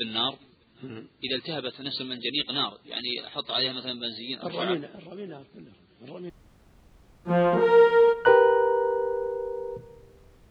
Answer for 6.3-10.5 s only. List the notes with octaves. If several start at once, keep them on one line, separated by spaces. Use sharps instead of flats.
F3
A#4
G4 A#4 B4 A#5 F#6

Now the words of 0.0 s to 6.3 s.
بالنار إذا التهبت نفس المنجنيق نار يعني أحط عليها مثلا بنزين الرمي الرمي نار الرمي